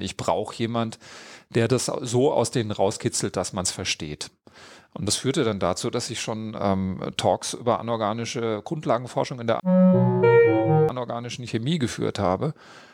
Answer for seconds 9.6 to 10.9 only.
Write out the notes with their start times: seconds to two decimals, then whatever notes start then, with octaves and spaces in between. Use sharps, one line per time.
9.65 F#3
9.93 B2
10.23 A#4
10.45 A2
10.66 D#3